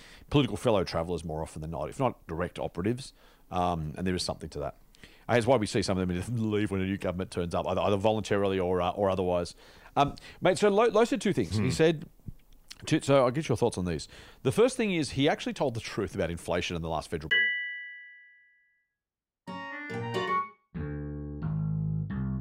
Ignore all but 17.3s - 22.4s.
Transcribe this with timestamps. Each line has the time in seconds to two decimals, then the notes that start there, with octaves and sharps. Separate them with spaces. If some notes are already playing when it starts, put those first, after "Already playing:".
17.31 G#6 B6 F#7
19.47 C#4 A#5
19.71 D4
19.90 A#2 G5
20.02 A#5
20.14 F4 F#4 D5
20.27 G#3 C#6
20.75 D2
21.42 G#1
22.10 C2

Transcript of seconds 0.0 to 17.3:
political fellow travellers more often than not, if not direct operatives, um, and there is something to that. It's why we see some of them leave when a new government turns up, either, either voluntarily or uh, or otherwise. Um, mate, so Lowe, Lowe said two things. Hmm. He said to- So I'll get your thoughts on these. The first thing is he actually told the truth about inflation in the last federal